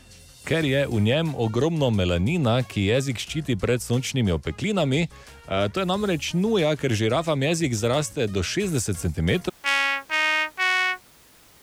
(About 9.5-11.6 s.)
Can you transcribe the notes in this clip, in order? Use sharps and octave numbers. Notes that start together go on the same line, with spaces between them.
C#4
D#4
F#4